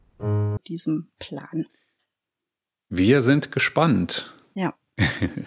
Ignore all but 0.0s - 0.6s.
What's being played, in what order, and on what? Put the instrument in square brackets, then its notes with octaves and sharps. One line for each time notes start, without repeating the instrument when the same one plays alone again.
[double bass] G#2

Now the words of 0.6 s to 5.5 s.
diesem Plan. Wir sind gespannt. Ja.